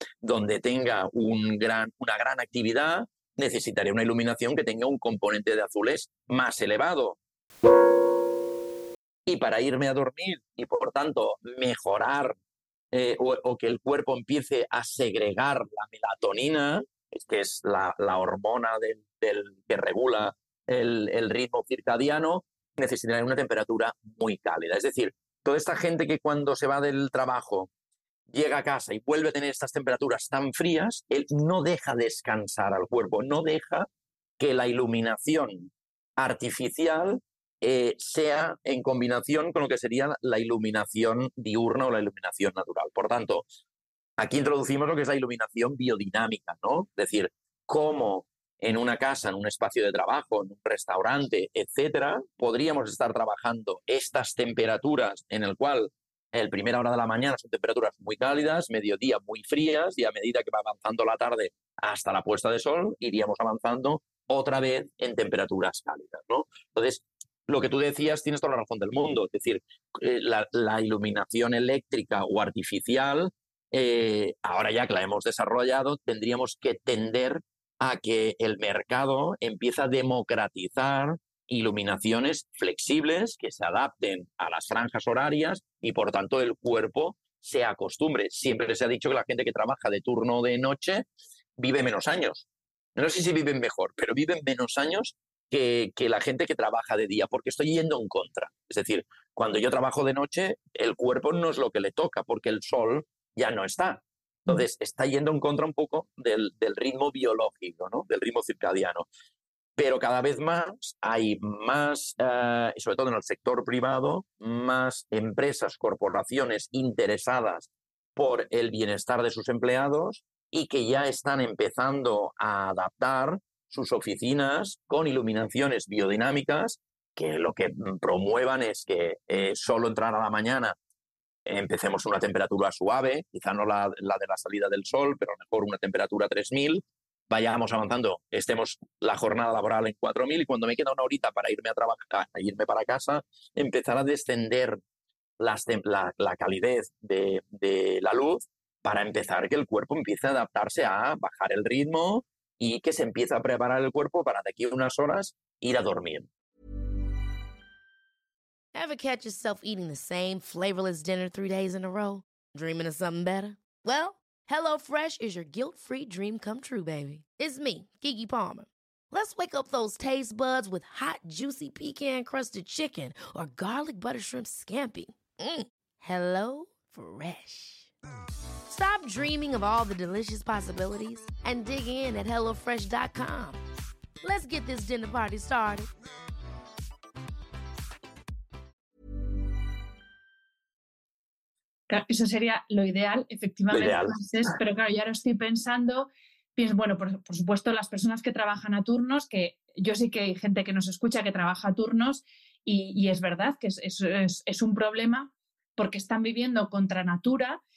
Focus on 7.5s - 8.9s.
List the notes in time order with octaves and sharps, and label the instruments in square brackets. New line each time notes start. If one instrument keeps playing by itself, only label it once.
[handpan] F4 A#4 B4 C#5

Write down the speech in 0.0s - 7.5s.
donde tenga un gran, una gran actividad, necesitaré una iluminación que tenga un componente de azules más elevado